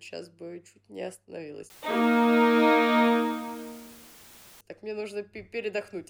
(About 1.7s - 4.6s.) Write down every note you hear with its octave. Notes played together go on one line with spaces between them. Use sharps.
A#3 D#4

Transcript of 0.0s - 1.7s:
сейчас бы чуть не остановилось.